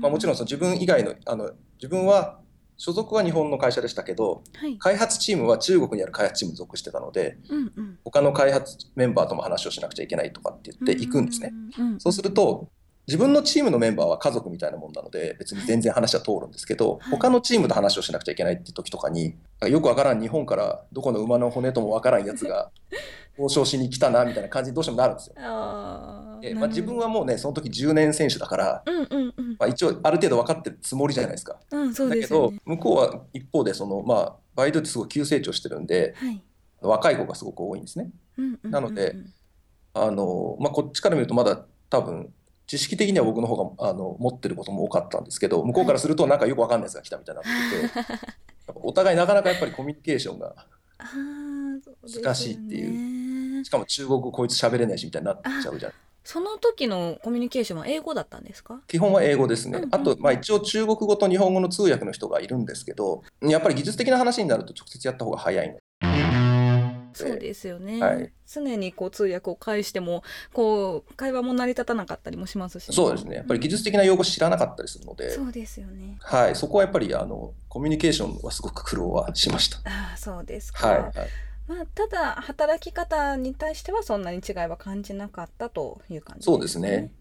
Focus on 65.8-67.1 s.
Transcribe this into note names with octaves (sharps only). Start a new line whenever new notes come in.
F2
D3
E2
B2